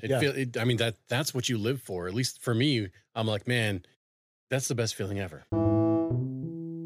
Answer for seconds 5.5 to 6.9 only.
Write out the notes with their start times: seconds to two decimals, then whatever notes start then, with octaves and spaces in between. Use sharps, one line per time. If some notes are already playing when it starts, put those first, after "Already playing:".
5.52 G#2 E3
5.65 G#2
5.75 A2
6.11 B2
6.21 C3
6.43 E3